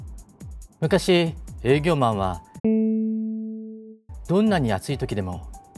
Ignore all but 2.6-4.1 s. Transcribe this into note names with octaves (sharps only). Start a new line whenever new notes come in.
A3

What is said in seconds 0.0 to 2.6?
昔営業マンは